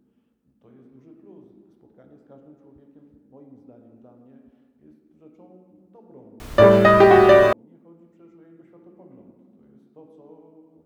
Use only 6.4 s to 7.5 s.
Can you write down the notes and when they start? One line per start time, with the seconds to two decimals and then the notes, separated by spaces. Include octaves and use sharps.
6.58 A2 G3 D5
6.85 D#5
7.00 G4
7.11 F#4
7.29 D5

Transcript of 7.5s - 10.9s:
Nie chodzi przecież o jego światopogląd. To jest to, co